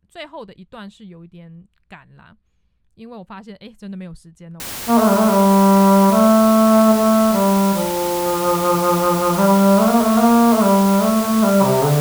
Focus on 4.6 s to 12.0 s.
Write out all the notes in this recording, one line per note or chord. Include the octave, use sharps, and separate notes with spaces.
A#3
A3
G3
A3
G3
A3
A3
G3
F3
G3
A3
A#3
A3
A#3
A3
G3
A3
A3
G3
C3
D3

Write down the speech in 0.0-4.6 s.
最后的一段是有一点赶啦，因为我发现，诶，真的没有时间了。